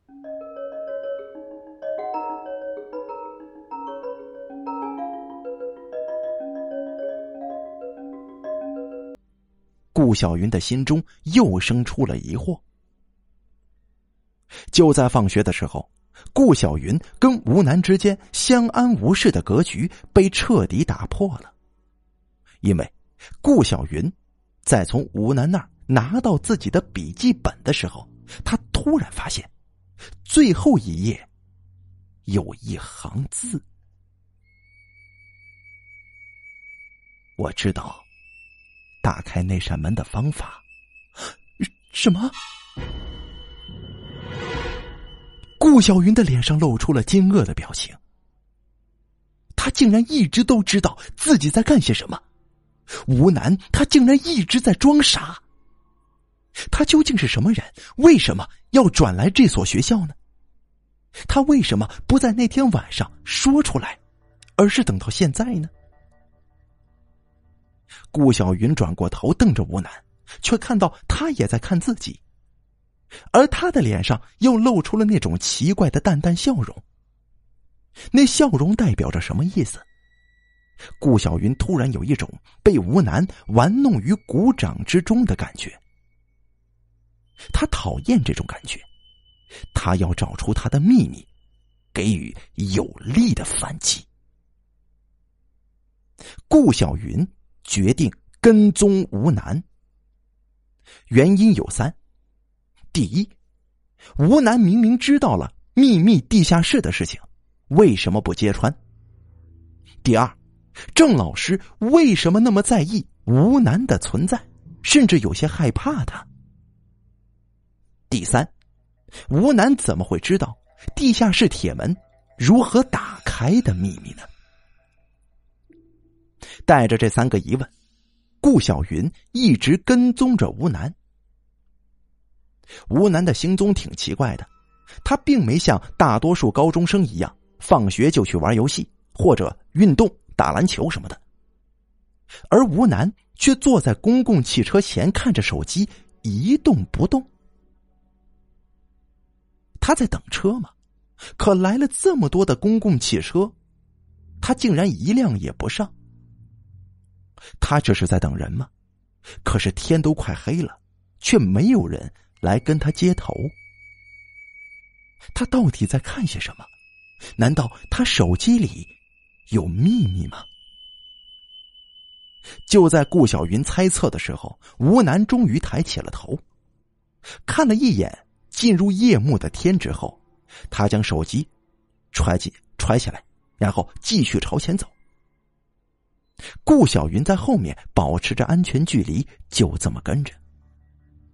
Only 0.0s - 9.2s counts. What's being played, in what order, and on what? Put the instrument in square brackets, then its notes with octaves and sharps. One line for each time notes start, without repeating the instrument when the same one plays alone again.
[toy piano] C#4
C#4 D#5
A#4
A#4 C#5
A#4 D#5
F#4 C#5
A#4 C#5
G#4
D#4
D#4
D#4
C#5 D#5
F#4 G#4 F#5
D#4 A#4 A#5
D#4
C#5
C#5
G#4
D#4 B4 B5
G#4 A#4 A#5
G#4
D#4
D#4
C#4 A#4 A#5
G#4 C#5 C#6
B4 C#5 B5
G#4
C#5
C#4
C#4 A#4 A#5
C#4 G#4 G#5
F4 F5
F4
F4
B4
B4
F4
B4 D#5
F4 D#5
F4 D#5
C#4
F4 D#5
C#4 C#5
F4 D#5
G#4 C#5
D#5
G#4
C#4
F5
F#4 D#5
F#4
B4
C#4
F#4
F#4
F#4 D#5
C#4
B4
B4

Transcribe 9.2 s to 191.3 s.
顾小云的心中又生出了疑惑。就在放学的时候。顾小云跟吴楠之间相安无事的格局被彻底打破了，因为顾小云在从吴楠那儿拿到自己的笔记本的时候，他突然发现最后一页有一行字。我知道打开那扇门的方法。什么？顾小云的脸上露出了惊愕的表情。他竟然一直都知道自己在干些什么，吴楠他竟然一直在装傻。他究竟是什么人？为什么要转来这所学校呢？他为什么不在那天晚上说出来，而是等到现在呢？顾小云转过头瞪着吴楠，却看到他也在看自己。而他的脸上又露出了那种奇怪的淡淡笑容。那笑容代表着什么意思？顾小云突然有一种被吴楠玩弄于股掌之中的感觉。他讨厌这种感觉，他要找出他的秘密，给予有力的反击。顾小云决定跟踪吴楠，原因有三。第一，吴楠明明知道了秘密地下室的事情，为什么不揭穿？第二，郑老师为什么那么在意吴楠的存在，甚至有些害怕他？第三，吴楠怎么会知道地下室铁门如何打开的秘密呢？带着这三个疑问，顾小云一直跟踪着吴楠。吴楠的行踪挺奇怪的，他并没像大多数高中生一样，放学就去玩游戏或者运动、打篮球什么的，而吴楠却坐在公共汽车前看着手机，一动不动。他在等车吗？可来了这么多的公共汽车，他竟然一辆也不上。他这是在等人吗？可是天都快黑了，却没有人来跟他接头。他到底在看些什么？难道他手机里有秘密吗？就在顾小云猜测的时候，吴楠终于抬起了头，看了一眼进入夜幕的天之后。他将手机揣起揣起来，然后继续朝前走。顾小云在后面保持着安全距离，就这么跟着。